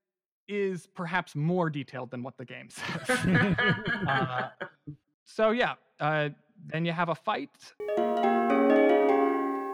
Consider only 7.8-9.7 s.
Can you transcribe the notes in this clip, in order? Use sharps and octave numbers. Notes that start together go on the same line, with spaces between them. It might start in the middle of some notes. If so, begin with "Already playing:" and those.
Already playing: G#4
D#5
A#3 F4 F5
F5
A#3 G4 G5
C#4 G#4 C#5
D#4 D#5
G#4
F4 F5
C#4
G4 G5
G4
G4